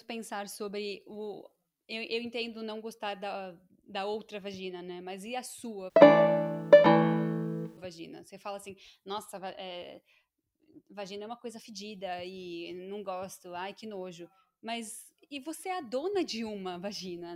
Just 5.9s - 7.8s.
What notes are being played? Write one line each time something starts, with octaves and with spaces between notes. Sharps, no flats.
E5
E3 A3 D4 D5
D5
E3 A3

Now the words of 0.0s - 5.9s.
pensar sobre o. Eu, eu entendo não gostar da, da outra vagina, né? Mas e a sua